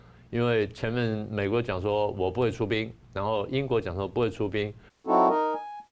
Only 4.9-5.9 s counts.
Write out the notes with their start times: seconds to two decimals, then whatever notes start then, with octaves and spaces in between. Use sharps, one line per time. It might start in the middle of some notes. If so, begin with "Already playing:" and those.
5.07 F#3 C4 D#4 E4 F#4 A4
5.29 D#4 A#4 D#5
5.54 G#5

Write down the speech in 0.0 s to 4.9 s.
因为前面美国讲说我不会出兵，然后英国讲说不会出兵，